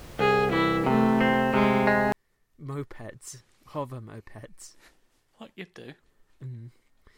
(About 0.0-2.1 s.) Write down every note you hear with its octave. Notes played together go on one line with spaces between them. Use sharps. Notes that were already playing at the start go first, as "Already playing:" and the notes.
C2 G#4
E3 E4
C3 A3
C4
C3 G#3
G#3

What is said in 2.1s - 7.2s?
mopeds, hover mopeds. What you do? Mm.